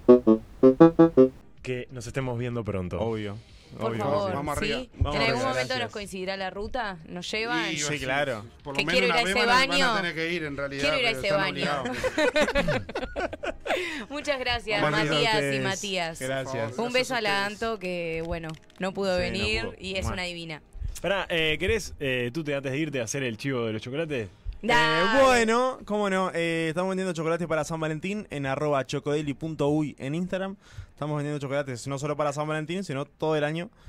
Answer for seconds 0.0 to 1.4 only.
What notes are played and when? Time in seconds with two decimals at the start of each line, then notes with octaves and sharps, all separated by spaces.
0.08 B2
0.27 A2
0.63 C3
0.80 E3
0.99 E3
1.17 C3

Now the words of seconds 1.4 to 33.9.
que nos estemos viendo pronto. Obvio. Por Obvio. favor, Vamos ¿sí? arriba. Vamos en algún arriba, momento gracias. nos coincidirá la ruta, nos llevan. Y, Sí, claro. Por Que lo quiero menos ir a una ese vez van a- tener que ir en realidad. Quiero ir a ese baño. Muchas gracias, a Matías y. Matías. Gracias. Un beso a a la. Anto que, bueno, no pudo Sí, venir no pudo. y es Bueno. una divina. Pará, eh, ¿querés eh, tú te antes de irte a hacer el chivo de los chocolates? Eh, bueno, cómo no, eh, estamos vendiendo chocolates para San Valentín en arroba chocodeli.uy en Instagram. Estamos vendiendo chocolates no solo para San Valentín, sino todo el año.